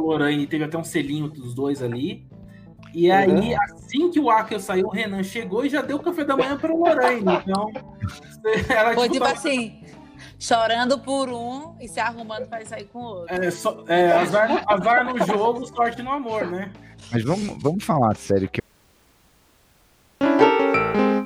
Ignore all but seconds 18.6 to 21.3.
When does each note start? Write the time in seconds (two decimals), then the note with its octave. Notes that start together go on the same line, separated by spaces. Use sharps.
20.21 C#4 D4 E4
20.39 G4 A4 A#4
20.59 C#4
20.74 A1 E6 D7
20.94 G#3 C4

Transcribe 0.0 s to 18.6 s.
a Lorraine, teve até um selinho dos dois ali. E aí, assim que o Akel saiu, o Renan chegou e já deu o café da manhã para o Lorraine. Então, ela Foi tipo, tipo assim, chorando por um e se arrumando pra sair com o outro. é, só- é, azar, azar no jogo, sorte no amor, né? Mas vamos, vamos falar sério, que